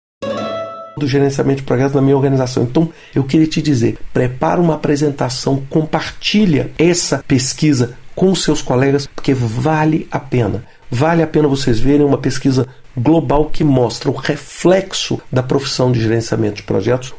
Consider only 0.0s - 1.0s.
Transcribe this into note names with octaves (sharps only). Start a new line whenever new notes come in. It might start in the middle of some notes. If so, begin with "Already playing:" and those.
C#5
D5
E5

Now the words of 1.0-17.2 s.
do gerenciamento de projetos na minha organização. Então eu queria te dizer, prepara uma apresentação, compartilha essa pesquisa com seus colegas, porque vale a pena. Vale a pena vocês verem uma pesquisa global que mostra o reflexo da profissão de gerenciamento de projetos